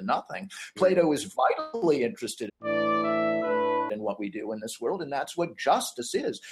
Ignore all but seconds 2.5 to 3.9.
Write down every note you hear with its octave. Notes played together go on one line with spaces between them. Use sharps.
A2 E3 D4 D5
E5
A2 A3 D4 B4